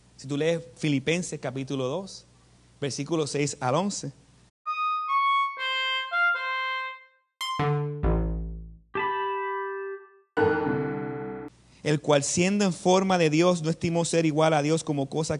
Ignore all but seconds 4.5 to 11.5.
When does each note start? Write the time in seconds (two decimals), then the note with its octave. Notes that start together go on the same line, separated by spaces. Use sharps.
4.67 D#6
5.08 C#6
5.59 C5
6.12 F5
6.35 C5
7.41 C6
7.59 D3
8.03 A1
8.95 G4 A5 B5
10.37 A1 F2 G#2 A4 A#4 F#6
10.65 C2 D3